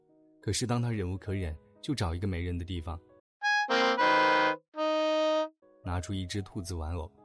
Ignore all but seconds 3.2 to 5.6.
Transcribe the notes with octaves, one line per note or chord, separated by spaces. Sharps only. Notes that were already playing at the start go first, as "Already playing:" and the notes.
G#5
A#3 C4
D#3 B4 C5
D#4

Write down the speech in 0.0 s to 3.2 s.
可是当她忍无可忍，就找一个没人的地方。